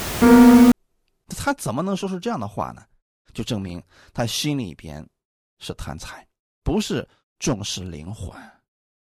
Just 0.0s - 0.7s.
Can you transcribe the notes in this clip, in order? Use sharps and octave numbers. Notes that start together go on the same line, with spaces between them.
A#3 B3